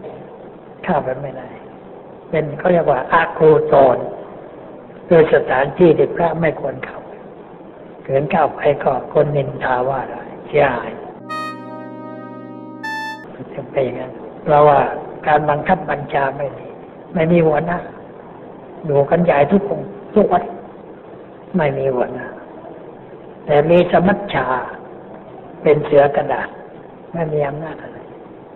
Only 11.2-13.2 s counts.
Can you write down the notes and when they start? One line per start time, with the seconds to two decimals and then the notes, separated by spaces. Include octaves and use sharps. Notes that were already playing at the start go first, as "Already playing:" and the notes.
Already playing: B2 G3 C4 D#4
11.30 D#5
12.84 A5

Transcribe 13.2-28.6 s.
จะเป็นอย่างนั้นเพราะว่าการบังคับบัญชาไม่ดีไม่มีหัวหน้าดูกันใหญ่ทุกองทุกวัดไม่มีหัวหน้าแต่มีสมัชชาเป็นเสือกระดาษไม่มีอำนาจอะไร